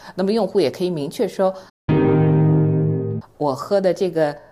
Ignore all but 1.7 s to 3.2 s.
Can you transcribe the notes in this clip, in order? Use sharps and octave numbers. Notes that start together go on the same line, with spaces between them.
A2 D#3 A3 C4 G4 A#4